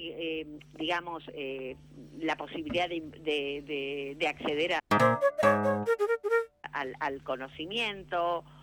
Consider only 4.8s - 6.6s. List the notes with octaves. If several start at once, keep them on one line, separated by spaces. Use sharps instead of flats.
G#2
A#2 C5
C#5
D#5
G#2 C#5
C#5
A#4
G#4
A#4
G#4
A#4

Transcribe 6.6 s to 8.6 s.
al, al, conocimiento,